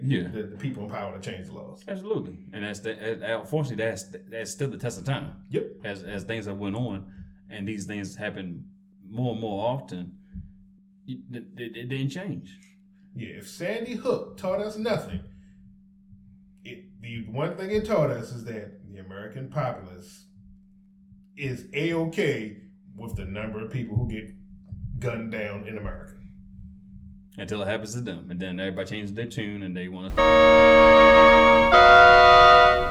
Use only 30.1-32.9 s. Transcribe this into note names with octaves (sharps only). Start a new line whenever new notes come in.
A#3 D#4 C#5
F#4 B4 D#5 F5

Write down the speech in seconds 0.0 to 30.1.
Yeah. the, the people in power to change the laws. Absolutely, and that's the, uh, unfortunately that's that's still the test of time. Yep. As as things have went on, and these things happen more and more often, it, it, it didn't change. Yeah, if Sandy Hook taught us nothing, it, the one thing it taught us is that the American populace is a okay with the number of people who get gunned down in America. until it happens to them, and then everybody changes their tune and they want to